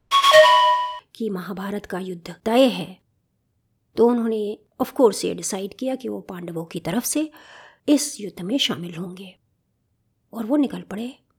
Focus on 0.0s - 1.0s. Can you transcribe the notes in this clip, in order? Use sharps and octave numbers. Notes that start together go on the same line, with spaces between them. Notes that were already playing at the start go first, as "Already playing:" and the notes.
C#6
C#6
D#5
B5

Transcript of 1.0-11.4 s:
कि महाभारत का युद्ध तय है तो उन्होंने ऑफ़ कोर्स ये डिसाइड किया कि वो पांडवों की तरफ़ से इस युद्ध में शामिल होंगे। और वो निकल पड़े